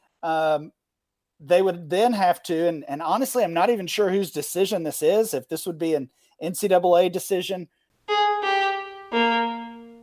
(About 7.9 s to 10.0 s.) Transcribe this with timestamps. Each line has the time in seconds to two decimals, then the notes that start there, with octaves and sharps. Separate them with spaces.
8.09 G#4
8.43 G4
9.12 A#3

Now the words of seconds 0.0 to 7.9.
Um, they would then have to, and, and honestly, I'm not even sure whose decision this is, if this would be an NCAA decision